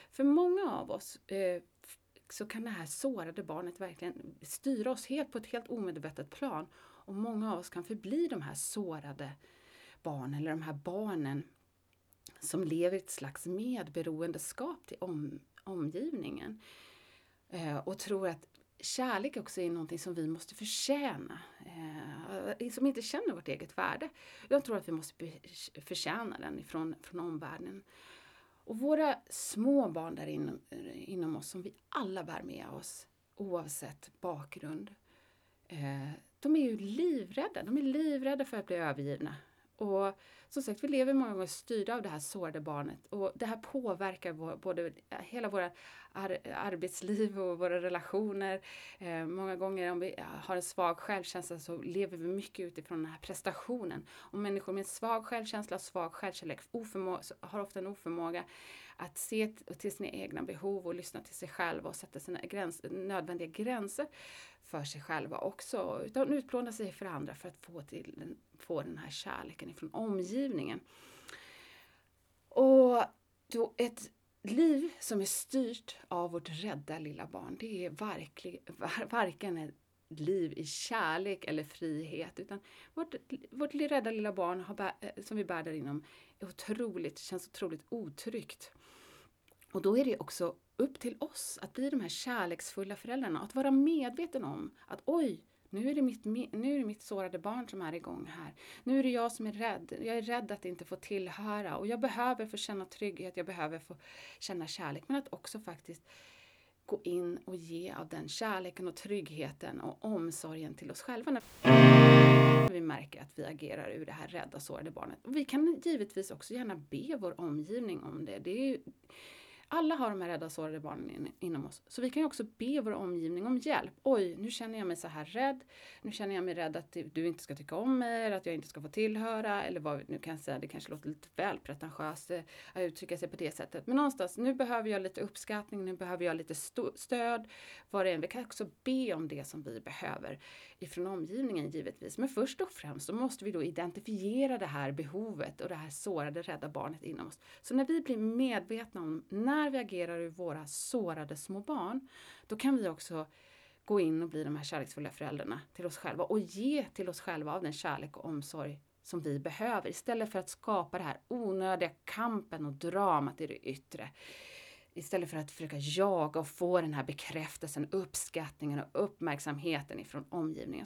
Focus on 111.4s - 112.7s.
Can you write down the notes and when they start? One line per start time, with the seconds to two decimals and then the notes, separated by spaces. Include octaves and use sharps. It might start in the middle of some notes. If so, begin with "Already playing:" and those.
111.65 C3 D#3 A#3